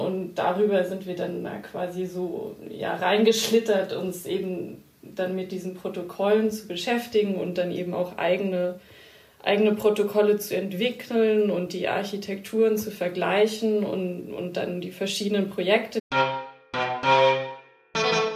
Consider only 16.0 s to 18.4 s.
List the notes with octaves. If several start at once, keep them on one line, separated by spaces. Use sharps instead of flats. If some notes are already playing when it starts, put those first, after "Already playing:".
C3
B2
C3
A3
B3
A3